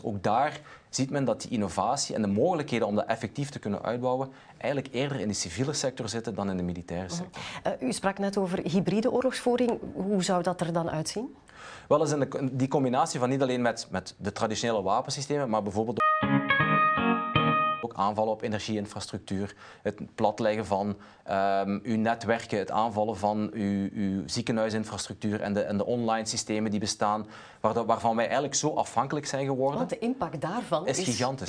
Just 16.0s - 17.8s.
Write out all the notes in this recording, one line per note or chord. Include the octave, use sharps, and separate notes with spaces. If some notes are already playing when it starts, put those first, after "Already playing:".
Already playing: D#5
C#3 G#3 C#4
C#5
D#3 G#3 C#4 D#5
F#3 A#3 C#4
D#3 A#3 C#4 D#5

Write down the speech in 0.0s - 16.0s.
Ook daar ziet men dat die innovatie en de mogelijkheden om dat effectief te kunnen uitbouwen eigenlijk eerder in de civiele sector zitten dan in de militaire mhm. sector. Uh, u sprak net over hybride oorlogsvoering. Hoe zou dat er dan uitzien? Wel eens in die combinatie van niet alleen met, met de traditionele wapensystemen, maar bijvoorbeeld